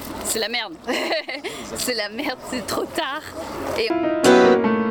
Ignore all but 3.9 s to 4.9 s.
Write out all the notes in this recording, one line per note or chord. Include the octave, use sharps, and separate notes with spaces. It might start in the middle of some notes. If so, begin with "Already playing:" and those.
Already playing: E4 F4
D#4
F#3 B3 C#4 E4 G4 B4
A#3
A3